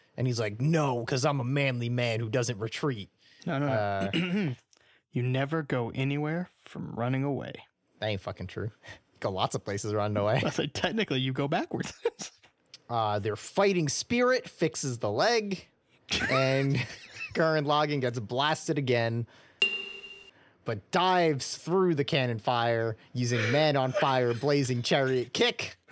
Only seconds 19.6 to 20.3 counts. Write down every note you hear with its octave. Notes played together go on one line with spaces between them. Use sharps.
F7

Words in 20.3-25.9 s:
but dives through the cannon fire using man on fire blazing chariot kick.